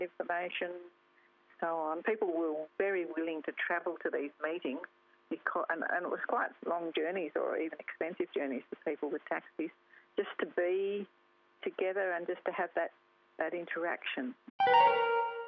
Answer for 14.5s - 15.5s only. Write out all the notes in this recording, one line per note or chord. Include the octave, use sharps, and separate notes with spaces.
G5
B4
A#5
C#5
A#4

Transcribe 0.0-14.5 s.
information, so on. People were very willing to travel to these meetings because, and, and it was quite long journeys or even expensive journeys for people with taxis, just to be together and just to have that that interaction.